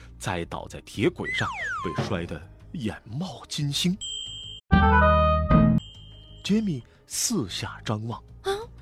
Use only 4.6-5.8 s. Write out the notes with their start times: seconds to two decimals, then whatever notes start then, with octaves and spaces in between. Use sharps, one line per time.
4.72 D#2 D#3 G3 G4
4.82 A4
4.92 B4
5.01 D#5
5.49 E1 E2 D#3 A3 D#5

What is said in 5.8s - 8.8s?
杰米四下张望，啊，